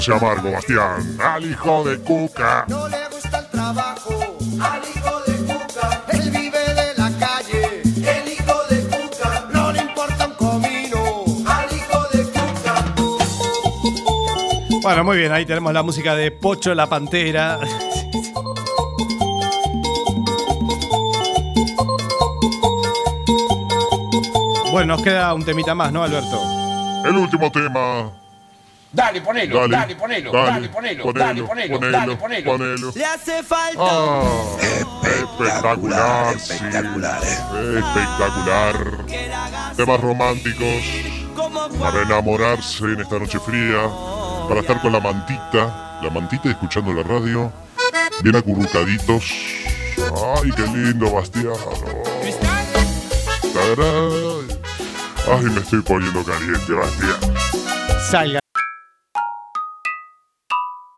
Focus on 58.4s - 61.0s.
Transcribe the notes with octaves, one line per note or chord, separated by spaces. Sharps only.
E6 G6 G#6 C#7 D7
G#5 A#5 F6
D#6
D#6 B6 D#7 E7
B5 D6 D#6 E7 F7